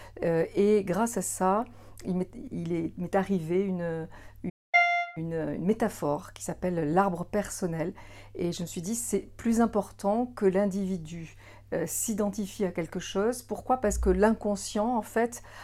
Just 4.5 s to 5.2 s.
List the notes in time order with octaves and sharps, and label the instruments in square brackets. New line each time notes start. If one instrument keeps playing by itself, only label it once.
[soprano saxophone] F5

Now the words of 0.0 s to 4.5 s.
et grâce à ça, il m'est arrivé une,